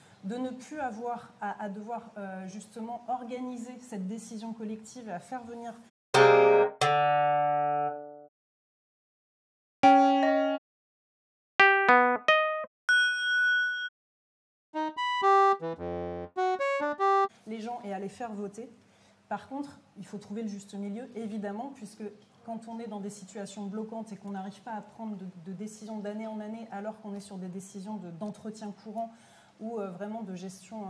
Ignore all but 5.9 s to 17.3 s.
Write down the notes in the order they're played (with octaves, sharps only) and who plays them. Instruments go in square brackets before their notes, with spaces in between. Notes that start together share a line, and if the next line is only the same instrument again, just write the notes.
[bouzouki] C3 G3 G#3 A#3
D3
[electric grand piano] C#4 [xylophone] G5
[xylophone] D#5
[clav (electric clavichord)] G4
B3
D#5
[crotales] F#6
[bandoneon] D#4
B5
G4
E3
F2
F#4
C#5
D4
G4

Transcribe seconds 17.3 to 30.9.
les gens et à les faire voter. Par contre, il faut trouver le juste milieu, évidemment, puisque quand on est dans des situations bloquantes et qu'on n'arrive pas à prendre de, décisions d'année en année, alors qu'on est sur des décisions d'entretien courant ou euh, vraiment de gestion